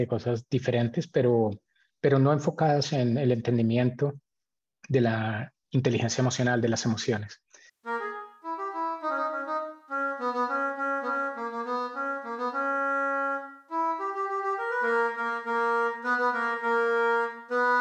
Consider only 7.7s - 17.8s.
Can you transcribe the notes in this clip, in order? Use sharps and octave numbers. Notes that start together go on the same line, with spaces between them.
A#3 A#4
G#4
E4
G4
E4
D#4
C#4
D#4
C#4
D#4
C#4
B3
B3
C#4
C#4
B3
C#4
A#3
A#3
B3
C#4
A#3
B3
C#4
E4
G4
G4
G4
G4
A#4
B4
A#3 A#4
A#3 A#4
A#3 A#4
B3 B4
B3 B4
A#3 A#4
A#3 A#4
B3 B4